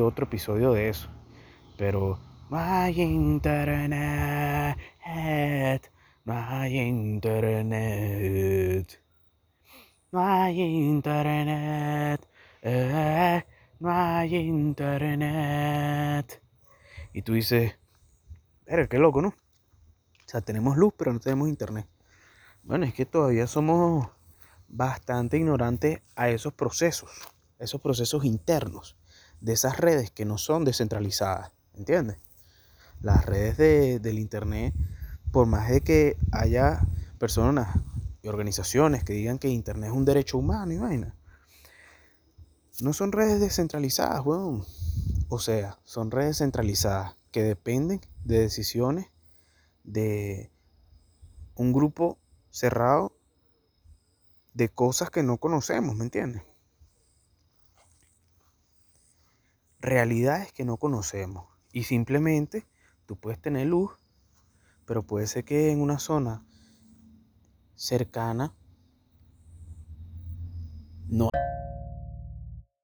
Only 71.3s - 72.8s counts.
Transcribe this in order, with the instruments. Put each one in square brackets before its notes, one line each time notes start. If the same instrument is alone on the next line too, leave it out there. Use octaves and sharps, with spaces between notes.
[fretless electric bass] A1 D2 [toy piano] C#5 D#5 F5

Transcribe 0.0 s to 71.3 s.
otro episodio de eso, pero no hay internet, no hay internet. Eh, no hay internet. Y tú dices, pero qué loco, ¿no? O sea, tenemos luz, pero no tenemos internet. Bueno, es que todavía somos bastante ignorantes a esos procesos, esos procesos internos de esas redes que no son descentralizadas, ¿entiendes? Las redes de, del internet, por más de que haya personas y organizaciones que digan que Internet es un derecho humano y vaina. No son redes descentralizadas, weón. O sea, son redes centralizadas que dependen de decisiones de un grupo cerrado de cosas que no conocemos, ¿me entiendes? Realidades que no conocemos. Y simplemente tú puedes tener luz, pero puede ser que en una zona cercana no